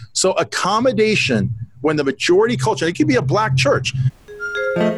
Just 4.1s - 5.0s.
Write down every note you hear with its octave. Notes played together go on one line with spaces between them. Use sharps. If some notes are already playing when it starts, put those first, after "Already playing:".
G#4
F6
G#4 C5
F3 A3 D#5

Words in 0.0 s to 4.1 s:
So, accommodation when the majority culture, it could be a black church.